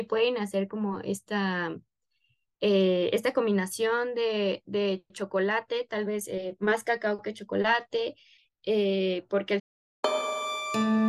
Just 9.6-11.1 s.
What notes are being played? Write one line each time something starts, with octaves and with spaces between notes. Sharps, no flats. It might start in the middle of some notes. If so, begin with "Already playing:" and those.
D#5 D6
A3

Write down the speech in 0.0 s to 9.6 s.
pueden hacer como esta eh, esta combinación de, de chocolate, tal vez eh, más cacao que chocolate, eh, porque el